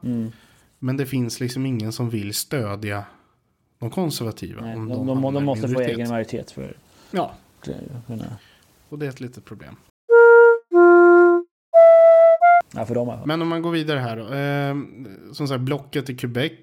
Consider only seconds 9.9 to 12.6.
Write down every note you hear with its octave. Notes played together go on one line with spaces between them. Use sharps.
A#4
F4
E5
F5